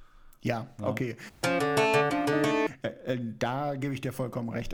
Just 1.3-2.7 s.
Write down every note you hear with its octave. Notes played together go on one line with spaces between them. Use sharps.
F3 C#4
D3
A3
D3
F3 D4
D3 D#4
A3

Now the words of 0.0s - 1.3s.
Ja, okay.